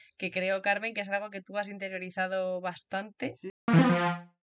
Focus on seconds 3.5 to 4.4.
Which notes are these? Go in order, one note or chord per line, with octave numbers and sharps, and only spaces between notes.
A#3
E3
C4
B3
F3